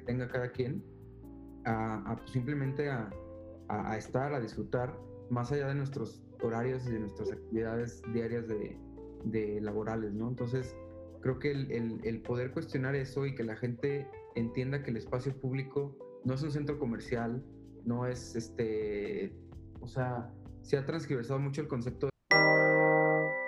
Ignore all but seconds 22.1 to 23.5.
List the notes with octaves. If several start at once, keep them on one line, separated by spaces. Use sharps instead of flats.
D#3 G3 C4 B6